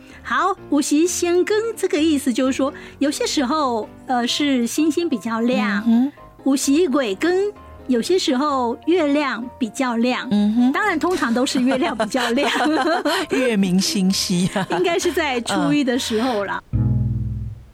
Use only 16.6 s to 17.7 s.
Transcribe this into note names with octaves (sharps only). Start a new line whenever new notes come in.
B1 G#2 B2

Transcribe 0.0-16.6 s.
好，五行星更这个意思就是说，有些时候，呃，是星星比较亮，五行鬼更。有些时候月亮比较亮，嗯哼，当然通常都是月亮比较亮，月明星稀啊，应该是在初一的时候啦。